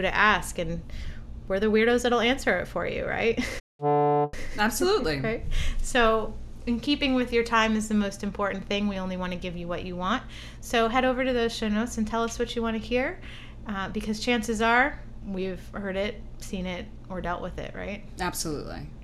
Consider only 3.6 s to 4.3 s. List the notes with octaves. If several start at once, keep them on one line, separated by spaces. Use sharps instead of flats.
D3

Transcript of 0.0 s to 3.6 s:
to ask. And we're the weirdos that'll answer it for you, right?